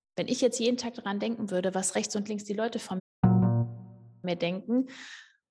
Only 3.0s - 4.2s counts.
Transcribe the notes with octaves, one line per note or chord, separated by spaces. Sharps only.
A#2 F#3
A#2